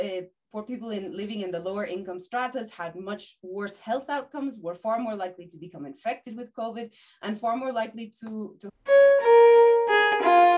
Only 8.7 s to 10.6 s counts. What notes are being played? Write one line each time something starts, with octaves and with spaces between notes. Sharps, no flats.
C#5
A#4
G#4
F4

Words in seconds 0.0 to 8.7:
uh, poor people in living in the lower income stratas had much worse health outcomes, were far more likely to become infected with COVID and far more likely to, to